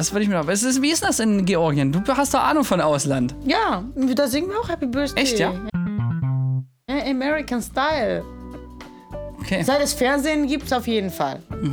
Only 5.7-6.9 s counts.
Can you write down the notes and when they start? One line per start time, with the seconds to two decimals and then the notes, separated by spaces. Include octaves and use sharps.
5.74 F3
5.86 G#3
5.98 A#2
6.10 E3
6.22 C3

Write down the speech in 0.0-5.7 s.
Das würde ich mir noch. Es ist, wie ist das in Georgien? Du hast doch Ahnung von Ausland. Ja, da singen wir auch Happy Birthday. Echt, ja?